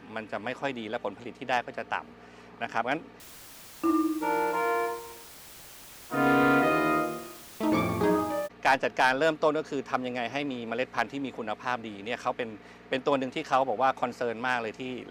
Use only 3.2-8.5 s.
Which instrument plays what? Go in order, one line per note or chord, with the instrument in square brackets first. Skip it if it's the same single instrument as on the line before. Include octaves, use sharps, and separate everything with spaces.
[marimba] D#4 E4
[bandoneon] F3 D4 A#4
F4 A#4
[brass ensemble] C#3 A#3 B3 D#4 F4
D#2 E3 F4 D#5
[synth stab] A3 D#4
[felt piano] A1 F2 F3 [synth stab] A2 C#6 D6
[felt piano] F#2 [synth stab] D#4 G#4
[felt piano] D#6
D5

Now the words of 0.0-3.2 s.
มันจะไม่ค่อยดีและผลผลิตที่ได้ก็จะต่ำนะครับงั้น